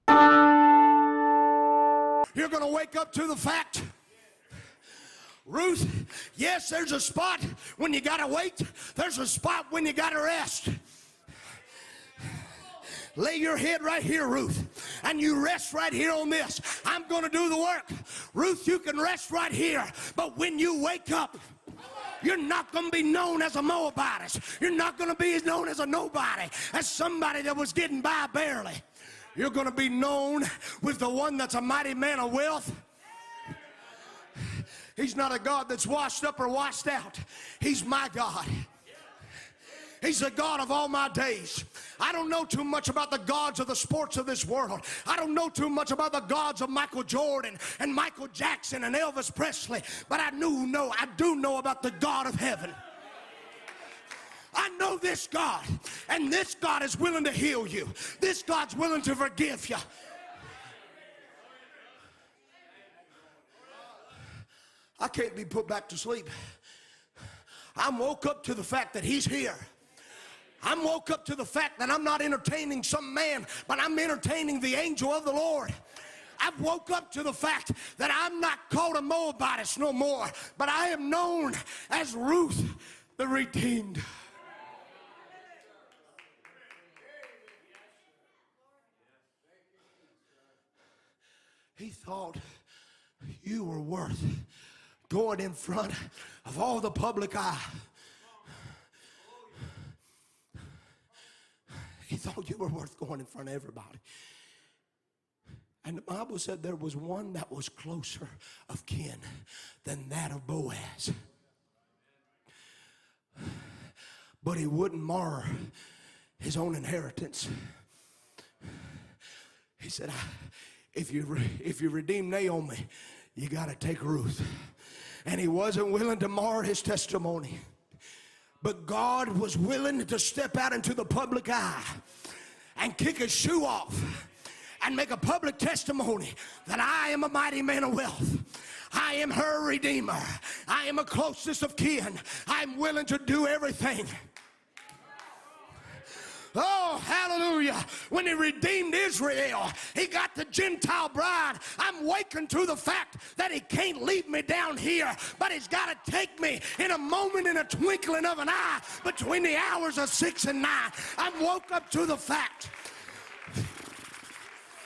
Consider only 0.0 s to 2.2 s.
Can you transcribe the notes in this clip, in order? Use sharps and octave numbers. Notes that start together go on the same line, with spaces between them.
D4 A4